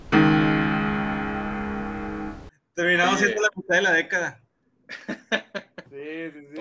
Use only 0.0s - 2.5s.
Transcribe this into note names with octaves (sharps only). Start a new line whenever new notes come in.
C#2 D#3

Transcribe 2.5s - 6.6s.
Terminamos siendo la mitad de la década. Sí, sí, sí.